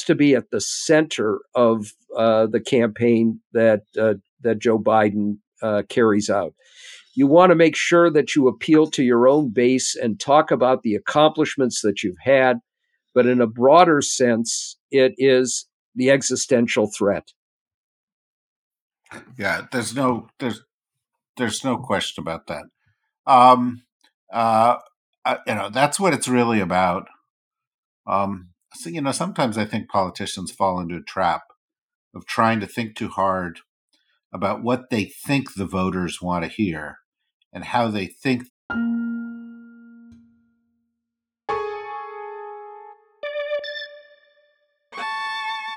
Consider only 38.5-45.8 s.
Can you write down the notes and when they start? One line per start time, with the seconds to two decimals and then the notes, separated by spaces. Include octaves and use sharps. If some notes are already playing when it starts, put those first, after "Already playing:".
38.70 A#3 F6
41.49 G#4 A4 G#5 A5 C#6
43.23 D5
43.64 A6
44.93 A5 C#6